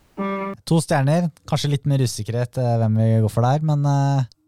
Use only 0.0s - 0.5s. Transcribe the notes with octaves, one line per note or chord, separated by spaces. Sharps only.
G3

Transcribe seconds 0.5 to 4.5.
To stjerner. Kanskje litt mer usikkerhet eh, hvem vi går for der, men eh,